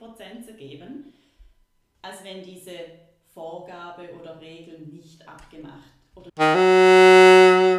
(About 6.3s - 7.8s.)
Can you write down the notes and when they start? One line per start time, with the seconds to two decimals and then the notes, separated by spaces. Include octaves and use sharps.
6.39 D#3
6.55 F#3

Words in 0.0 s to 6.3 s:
Prozent zu geben, als wenn diese Vorgabe oder Regel nicht abgemacht oder